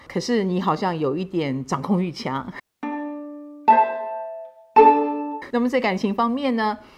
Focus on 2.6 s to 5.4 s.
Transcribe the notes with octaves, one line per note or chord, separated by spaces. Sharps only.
D4
C5 E5 A5
D4 A4 A5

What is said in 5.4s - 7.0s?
那么在感情方面呢，